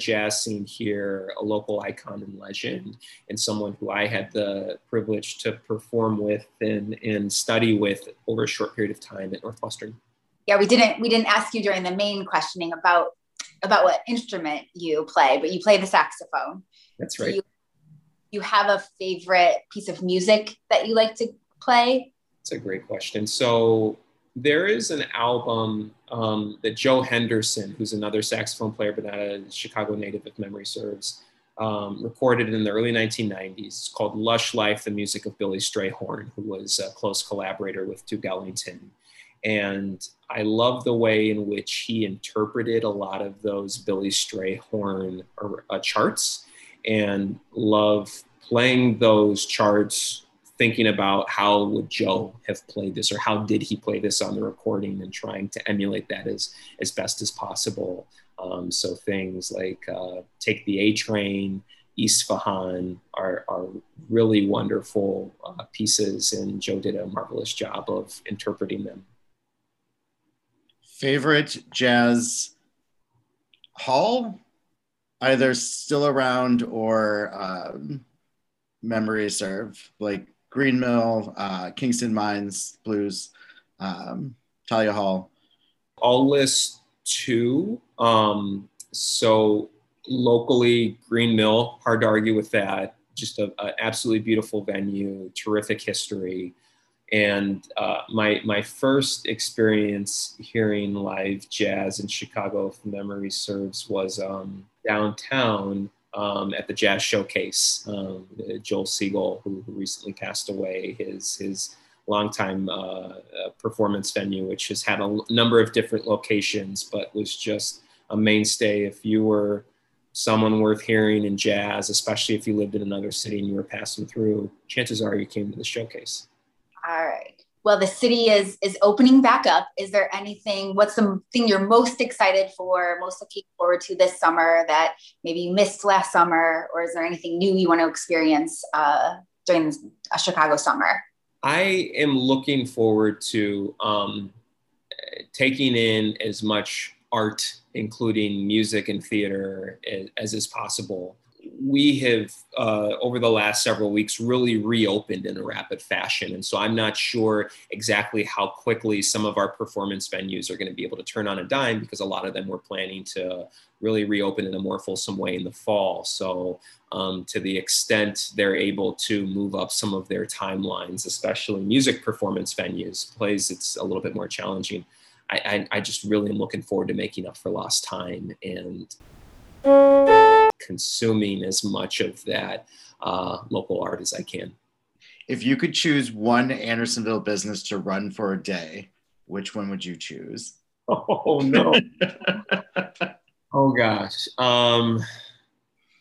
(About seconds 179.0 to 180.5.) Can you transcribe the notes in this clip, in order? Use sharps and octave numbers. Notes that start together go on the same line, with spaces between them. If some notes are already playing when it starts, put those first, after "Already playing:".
C#4
A4